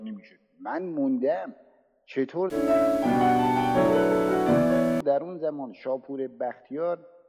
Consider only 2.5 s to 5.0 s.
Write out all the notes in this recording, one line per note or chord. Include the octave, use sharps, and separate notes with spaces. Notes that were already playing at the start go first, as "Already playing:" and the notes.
Already playing: D3 A3 C#4 E4 C#5
E5
B2 G3 B3 D4 G5
F#5
A5
G5
D3 F#3 A3 E4 C#5
A4
B4
A4
F#4
E3 B3 E4 D5
C#5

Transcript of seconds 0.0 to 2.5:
نمی‌شد. من موندم چطور